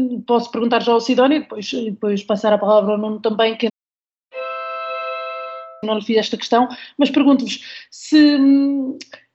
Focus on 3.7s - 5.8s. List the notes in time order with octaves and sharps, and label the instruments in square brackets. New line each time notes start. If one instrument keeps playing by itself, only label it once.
[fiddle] C5 E5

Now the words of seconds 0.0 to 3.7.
posso perguntar já ao Sidónio, depois, depois passar a palavra ao Nuno também, que eu